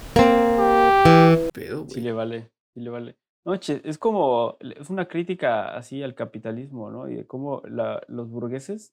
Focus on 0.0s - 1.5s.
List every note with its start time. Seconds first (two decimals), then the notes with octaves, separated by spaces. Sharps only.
0.16 A#3 C4
0.59 G4
1.05 E3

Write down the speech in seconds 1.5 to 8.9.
pedo, güey? Sí le vale, sí le vale. No, che, es como, es una crítica así al capitalismo, ¿no? Y de cómo la, los burgueses,